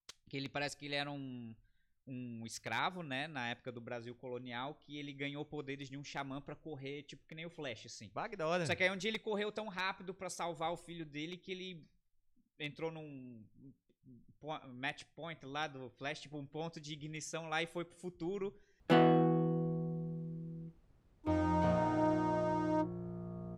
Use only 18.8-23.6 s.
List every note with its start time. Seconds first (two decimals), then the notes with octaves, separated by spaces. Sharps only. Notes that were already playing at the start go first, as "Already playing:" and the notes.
18.90 E3 B3 F#4
21.26 F2 D#4
21.62 A#1 F#5